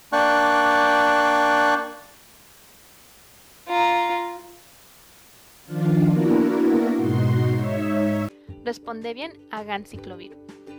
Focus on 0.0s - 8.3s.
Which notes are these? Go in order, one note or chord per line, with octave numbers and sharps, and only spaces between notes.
A#3 D4 D5 G5 C#6 F#6
F4 A#5
D#3 F3 D4 F4
A#3 B3 D4 E4 F#4 A#4
G#2 B2 D#4 F#4 C6
G#2 D#4 C#5 E5